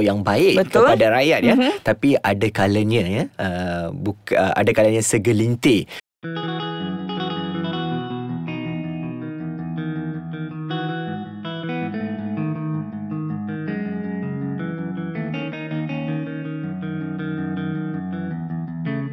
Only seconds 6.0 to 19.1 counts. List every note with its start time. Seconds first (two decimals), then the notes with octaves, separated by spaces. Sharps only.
6.24 E3
6.36 G#4
6.43 E3 F#4
6.60 E3 G#4
6.80 F#2
6.99 F#2
7.09 G#4
7.17 E3 F#4
7.30 G#4
7.36 F#2
7.54 E3
7.64 E4
7.73 E2 F#4
7.92 B2
8.10 B2
8.29 E2
8.47 B2 D#4
8.65 E2
8.84 E2
9.03 B2
9.22 D#3
9.40 E2
9.59 E2
9.78 D#3
9.96 E2
10.14 E2
10.33 D#3
10.51 D#3
10.70 E3 F#4
10.89 E3
11.07 G#2
11.26 G#2
11.45 E3 E4
11.63 E3
11.69 B3
11.82 G#2
11.94 A3
12.00 G#2
12.19 G#2
12.37 D#3
12.56 D#3
12.74 G#2
12.93 G#2
13.11 D#3
13.30 G#2
13.49 D#3
13.67 F#2 G#3
13.85 F#2
14.04 F#2
14.23 C#3
14.41 F#2
14.59 E3
14.78 F#2
14.97 E3
15.15 D#2 A3
15.34 D#3 C#4
15.53 D#3 D#4
15.71 D#2 D#4
15.89 D#2 C#4
16.08 D#3
16.27 D#3
16.45 D#3
16.63 F#2
16.83 D#3
17.01 F#2
17.19 D#3
17.38 F#2
17.57 D#3
17.75 F#2
17.94 F#2
18.13 E3
18.31 E2
18.50 E2
18.68 E2
18.86 C#3 A3